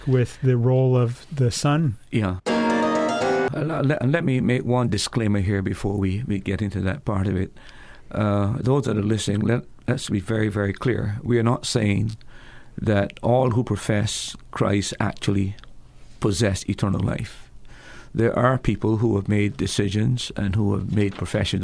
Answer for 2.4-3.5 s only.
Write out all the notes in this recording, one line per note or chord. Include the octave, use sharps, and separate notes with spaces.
C#3 F#3 A#3 D#4 F5
D5
D#5
E5
F5
E3 G3 C4 F#5